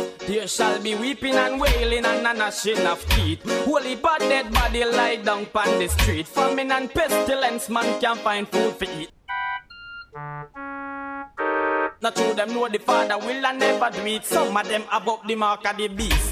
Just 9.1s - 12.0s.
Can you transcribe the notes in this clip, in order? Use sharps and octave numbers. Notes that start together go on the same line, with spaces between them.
F#5 G5 B5
F6
D3
C#4
D#4 G4 A4 A#4 C#5 D#5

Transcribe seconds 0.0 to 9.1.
There shall be weeping and wailing and a gnashing of teeth. Holy but dead body lie down on the street. Famine and pestilence, man can't find food for eat.